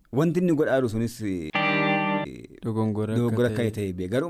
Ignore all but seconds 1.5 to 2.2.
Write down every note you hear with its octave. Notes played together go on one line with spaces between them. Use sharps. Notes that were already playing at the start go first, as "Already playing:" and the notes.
D#3 G3 D4 G4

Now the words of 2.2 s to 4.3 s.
Dogongora dogoggora akka ta'e. Garuu